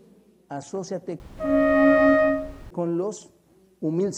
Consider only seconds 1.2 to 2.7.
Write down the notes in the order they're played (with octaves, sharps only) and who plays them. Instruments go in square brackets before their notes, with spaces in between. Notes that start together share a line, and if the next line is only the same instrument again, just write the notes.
[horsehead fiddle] C#4 [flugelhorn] D#5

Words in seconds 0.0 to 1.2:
Asóciate